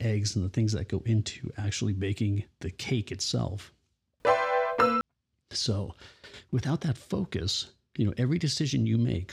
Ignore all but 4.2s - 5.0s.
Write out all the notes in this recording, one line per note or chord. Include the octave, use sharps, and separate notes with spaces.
B4 D5 E5 G5 C6
A#3 B4 E6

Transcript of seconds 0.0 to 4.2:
eggs and the things that go into actually baking the cake itself.